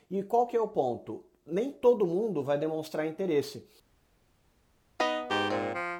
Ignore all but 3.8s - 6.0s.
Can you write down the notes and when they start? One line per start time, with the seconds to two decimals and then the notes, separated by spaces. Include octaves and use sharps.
5.00 B3 D#4 B4 D#5
5.30 G#2 G4
5.50 A#2 C4
5.75 F3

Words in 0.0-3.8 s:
E qual que é o ponto? nem todo mundo vai demonstrar interesse.